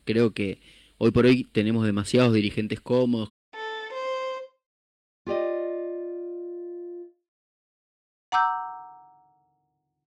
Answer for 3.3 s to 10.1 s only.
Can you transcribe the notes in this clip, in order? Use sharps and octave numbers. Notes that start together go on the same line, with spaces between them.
A4
C5
F4 G4 D5 D#5
F#5 A#5 D6 E6 G6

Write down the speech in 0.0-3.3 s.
Creo que hoy por hoy tenemos demasiados dirigentes cómodos.